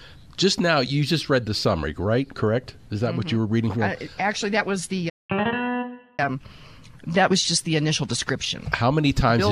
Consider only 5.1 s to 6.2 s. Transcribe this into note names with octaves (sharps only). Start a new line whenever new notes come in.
G3
G#3
A#3
B3